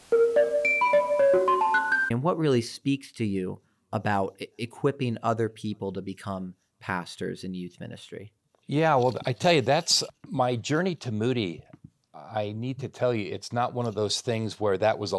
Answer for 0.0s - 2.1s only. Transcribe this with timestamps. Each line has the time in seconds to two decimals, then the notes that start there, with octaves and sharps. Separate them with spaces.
0.12 A#4
0.36 D5
0.65 D7
0.81 B5
0.93 D5
1.19 C#5
1.33 F#4
1.48 C6
1.61 A5
1.74 F#6
1.92 G6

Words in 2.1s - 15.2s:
And what really speaks to you about equipping other people to become pastors in youth ministry? Yeah, well, I tell you, that's my journey to Moody. I need to tell you, it's not one of those things where that was a